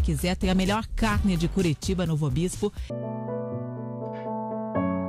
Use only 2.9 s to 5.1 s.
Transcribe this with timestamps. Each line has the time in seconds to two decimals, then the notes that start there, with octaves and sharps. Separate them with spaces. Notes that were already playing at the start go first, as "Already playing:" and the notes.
Already playing: B2 A3 D5 E5
3.03 A3
3.28 A3 B4
3.51 B2
3.77 A3
4.01 A3
4.26 A3
4.51 A3
4.75 F#2 C#5